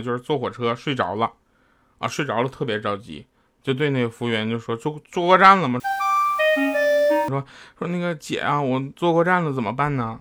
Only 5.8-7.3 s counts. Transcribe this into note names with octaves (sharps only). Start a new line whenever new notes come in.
G5
D6
D#5
C#4
D5
D#4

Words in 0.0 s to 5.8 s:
就是坐火车睡着了，啊，睡着了特别着急，就对那个服务员就说坐坐过站了吗？